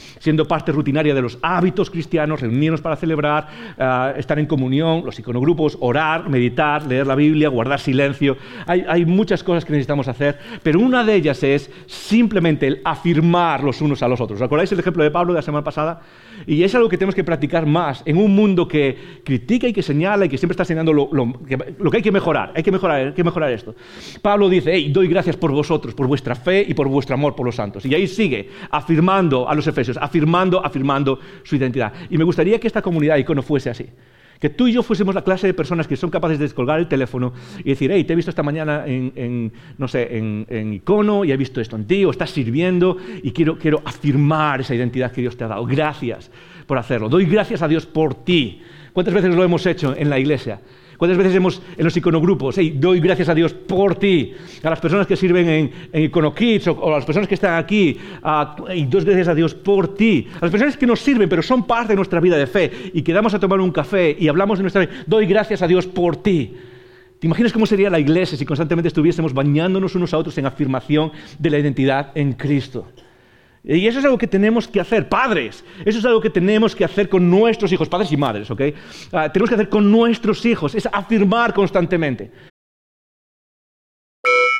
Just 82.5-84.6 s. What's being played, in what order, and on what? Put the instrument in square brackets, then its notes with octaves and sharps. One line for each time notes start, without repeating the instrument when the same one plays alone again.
[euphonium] B4 [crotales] E6 C#7 D7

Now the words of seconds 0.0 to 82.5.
Siendo parte rutinaria de los hábitos cristianos, reunirnos para celebrar, uh, estar en comunión, los iconogrupos, orar, meditar, leer la Biblia, guardar silencio. Hay, hay muchas cosas que necesitamos hacer, pero una de ellas es simplemente el afirmar los unos a los otros. ¿Recordáis el ejemplo de Pablo de la semana pasada? Y es algo que tenemos que practicar más en un mundo que critica y que señala y que siempre está señalando lo, lo, que, lo que, hay que mejorar. Hay que mejorar, hay que mejorar esto. Pablo dice, hey, doy gracias por vosotros, por vuestra fe y por vuestro amor por los santos. Y ahí sigue afirmando a los efesios, afirmando, afirmando su identidad. Y me gustaría que esta comunidad icono fuese así. Que tú y yo fuésemos la clase de personas que son capaces de descolgar el teléfono y decir, hey, te he visto esta mañana en, en no sé, en, en, icono y he visto esto en ti, o estás sirviendo y quiero, quiero afirmar esa identidad que Dios te ha dado. Gracias por hacerlo. Doy gracias a Dios por ti. ¿Cuántas veces lo hemos hecho en la iglesia? ¿Cuántas veces hemos en los iconogrupos? Hey, doy gracias a Dios por ti. A las personas que sirven en, en o, o, a las personas que están aquí. Uh, y doy gracias a Dios por ti. A las personas que nos sirven, pero son parte de nuestra vida de fe. Y quedamos a tomar un café y hablamos de nuestra vida. Doy gracias a Dios por ti. ¿Te imaginas cómo sería la iglesia si constantemente estuviésemos bañándonos unos a otros en afirmación de la identidad en Cristo? Y eso es algo que tenemos que hacer, padres. Eso es algo que tenemos que hacer con nuestros hijos, padres y madres, ¿ok? Uh, tenemos que hacer con nuestros hijos, es afirmar constantemente.